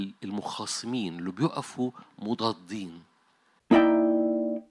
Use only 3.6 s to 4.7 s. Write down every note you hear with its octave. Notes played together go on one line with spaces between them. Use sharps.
A#3 D#4 E4 D5 E5 G5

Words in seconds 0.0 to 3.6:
المخاصمين اللي بيقفوا مضادين.